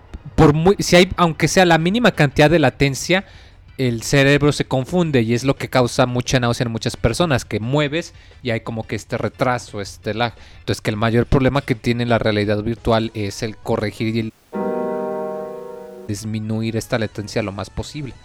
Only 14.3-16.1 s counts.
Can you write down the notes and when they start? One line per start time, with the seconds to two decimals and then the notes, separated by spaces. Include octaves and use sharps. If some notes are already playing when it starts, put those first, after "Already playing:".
14.53 D#3 F#3 G3 B3